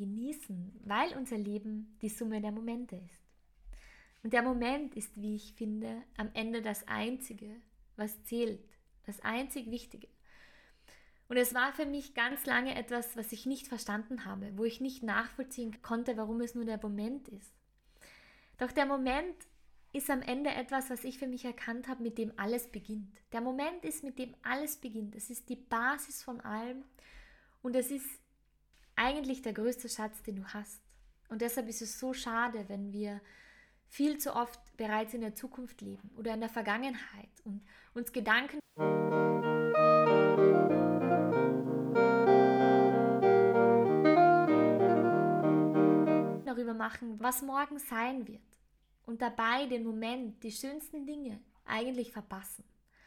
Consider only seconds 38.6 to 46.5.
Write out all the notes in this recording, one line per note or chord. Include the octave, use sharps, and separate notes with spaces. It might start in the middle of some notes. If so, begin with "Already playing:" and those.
D#3 G3 A#3 A#4
D#3 G3 A#3 A#4
D#3 A#3 A#4
D#3 A#3 D#5
D#3 G3 A#3 A#4
D#3 G3 A#3 G4
F4
A#2 F3 A#3 D#4
A#2 F3 A#3 C4
F4
D#4
C3 D#3 A#3 A#4
C3 D#3 A#3
C3 G3 A#3 A#4
C3 G3 A#3 G4
C3 G3 A#3
C3 G3 A#3
A#2 G3 A#3 G4
A#2 G3 A#3 A#4
D#3 A#3 G4
D#4
D#3 A#3 F4
A#2 G3 A#3 D#4
A#2 G3 A#3 G4
F4
D#4
F4
D#3 G3 A#3
D#3 G3 A#3 D#4
D#3 G3 A#3 D#4
D#3 G3 A#3 D#4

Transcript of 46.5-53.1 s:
darüber machen, was morgen sein wird und dabei den Moment, die schönsten Dinge eigentlich verpassen.